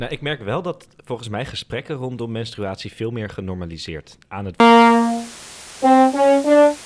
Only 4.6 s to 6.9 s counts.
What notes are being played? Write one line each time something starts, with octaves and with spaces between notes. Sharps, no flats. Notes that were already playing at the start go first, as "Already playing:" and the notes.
Already playing: A#3
C4
C#4
D4